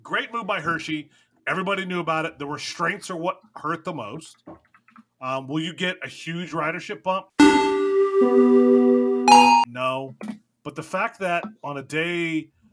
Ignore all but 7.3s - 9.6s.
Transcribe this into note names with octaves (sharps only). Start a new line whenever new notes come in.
D4 G4
B3
G#5 A#5